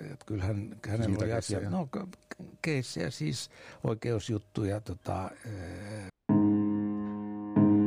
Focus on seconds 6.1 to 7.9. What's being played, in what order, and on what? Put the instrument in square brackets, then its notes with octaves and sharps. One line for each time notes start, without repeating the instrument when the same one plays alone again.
[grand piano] G#2
G#2